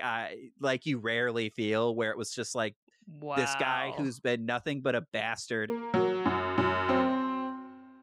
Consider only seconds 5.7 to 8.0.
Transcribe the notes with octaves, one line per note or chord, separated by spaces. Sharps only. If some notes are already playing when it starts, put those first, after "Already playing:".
Already playing: A#3
F#3
F#2
F#2
C4